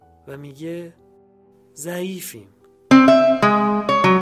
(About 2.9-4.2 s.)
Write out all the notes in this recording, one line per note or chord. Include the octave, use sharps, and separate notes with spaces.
C4
E5
G#3
C#5
F#3